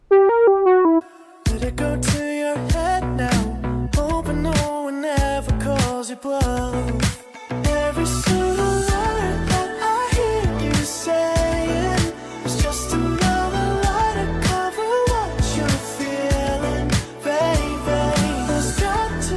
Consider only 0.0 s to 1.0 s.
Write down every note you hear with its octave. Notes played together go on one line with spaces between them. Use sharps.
G4
A#4
G4
F#4
E4